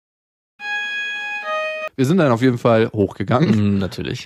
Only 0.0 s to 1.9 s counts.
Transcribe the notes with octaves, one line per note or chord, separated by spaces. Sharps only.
G#5
D#5